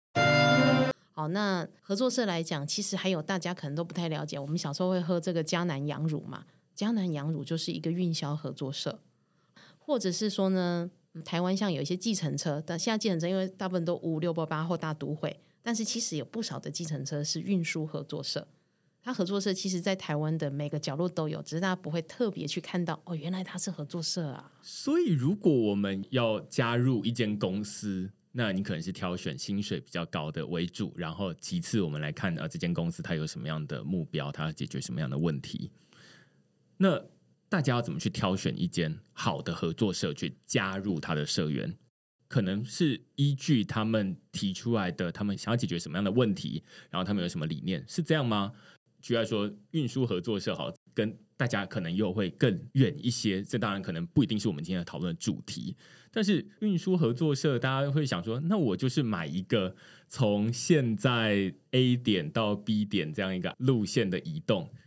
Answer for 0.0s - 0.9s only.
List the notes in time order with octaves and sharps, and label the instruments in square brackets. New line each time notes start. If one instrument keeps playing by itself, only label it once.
[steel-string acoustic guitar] B2 D3 [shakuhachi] D5 [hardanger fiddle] F5
[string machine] C4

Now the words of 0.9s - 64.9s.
好，那合作社来讲，其实还有大家可能都不太了解，我们小时候会喝这个江南羊乳嘛，江南羊乳就是一个运销合作社，或者是说呢，台湾像有一些计程车，但现在计程车因为大部分都五六八八或大都会，但是其实有不少的计程车是运输合作社。它合作社其实，在台湾的每个角落都有，只是大家不会特别去看到哦，原来它是合作社啊。所以，如果我们要加入一间公司，那你可能是挑选薪水比较高的为主，然后其次我们来看啊，这间公司它有什么样的目标，它要解决什么样的问题。那大家要怎么去挑选一间好的合作社去加入它的社员？可能是依据他们提出来的，他们想要解决什么样的问题，然后他们有什么理念，是这样吗？举例说，运输合作社好，跟大家可能又会更远一些。这当然可能不一定是我们今天要讨论的主题。但是运输合作社，大家会想说，那我就是买一个 从现在 A 点到 B 点这样一个路线的移动，